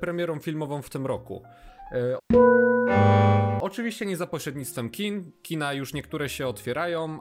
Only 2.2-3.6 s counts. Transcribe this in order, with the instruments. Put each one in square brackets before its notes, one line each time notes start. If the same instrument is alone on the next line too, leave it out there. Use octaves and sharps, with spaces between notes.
[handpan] A#3 B4
[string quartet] G#2 G3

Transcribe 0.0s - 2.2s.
premierą filmową w tym roku. E,